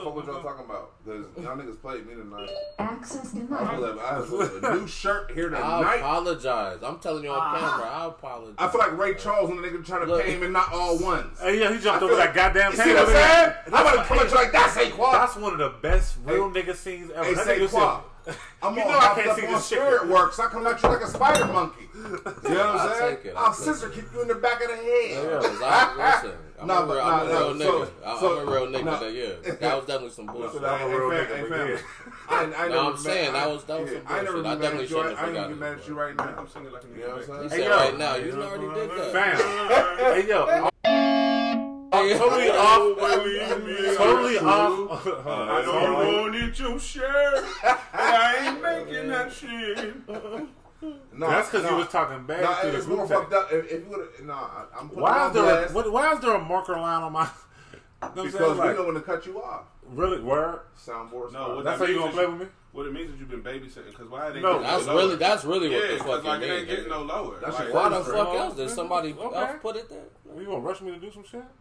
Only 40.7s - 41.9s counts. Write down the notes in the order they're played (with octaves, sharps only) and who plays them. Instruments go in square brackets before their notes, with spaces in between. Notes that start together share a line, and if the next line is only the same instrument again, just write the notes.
[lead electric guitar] A#3 F5 [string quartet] C#4 [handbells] E5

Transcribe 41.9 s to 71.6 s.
totally off. Totally off. I don't want it your share. I ain't making that shit. No, That's because no. you was talking bad Nah, to the it's more text. fucked up. If, if you would have, nah, I'm putting it Why is there a, what, why is there a marker line on my? You know because saying? we Like, know when to cut you off. really, word. Soundboard. No, what That's that how you gonna is play with me? What it means is you've been babysitting. Because why it ain't No, getting That's no lower? really that's really what yeah, the because fuck like you it ain't mean. getting no lower. That's like, your Why the First fuck else did somebody Okay. else put it there? You gonna rush me to do some shit?